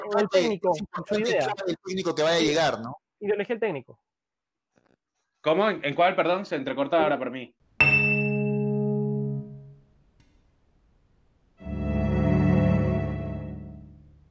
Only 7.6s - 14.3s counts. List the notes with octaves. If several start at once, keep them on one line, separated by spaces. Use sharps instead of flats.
C#3 G#3 E7
D2 G#2 F#3 E5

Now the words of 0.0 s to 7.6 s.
el técnico, su idea. El técnico que vaya a llegar, ¿no? Ideología el técnico. ¿Cómo? ¿En cuál, perdón? Se entrecorta ahora por mí.